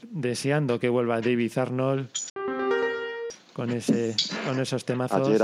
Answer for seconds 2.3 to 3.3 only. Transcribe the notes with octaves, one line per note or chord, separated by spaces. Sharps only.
G4
C4
G4
A#4
A#4